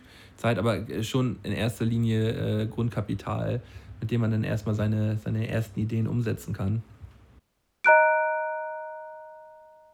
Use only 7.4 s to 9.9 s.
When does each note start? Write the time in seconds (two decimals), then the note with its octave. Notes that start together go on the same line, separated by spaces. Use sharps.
7.84 D#5 A#5 F#6 D7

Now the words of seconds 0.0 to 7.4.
Zeit, aber schon in erster Linie äh, Grundkapital, mit dem man dann erstmal seine, seine ersten Ideen umsetzen kann.